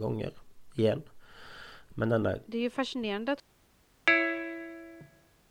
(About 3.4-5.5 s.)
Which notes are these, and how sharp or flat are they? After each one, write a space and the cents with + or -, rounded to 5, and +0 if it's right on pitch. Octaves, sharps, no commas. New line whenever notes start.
E4 +10 C#5 +0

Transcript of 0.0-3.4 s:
gånger igen. Men den där... Det är ju fascinerande att